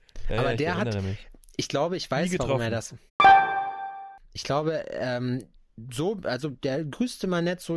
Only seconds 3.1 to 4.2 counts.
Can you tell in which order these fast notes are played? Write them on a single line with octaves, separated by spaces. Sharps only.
D6 G5 A5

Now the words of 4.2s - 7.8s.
Ich glaube, ähm, so, also der grüßte mal nett so.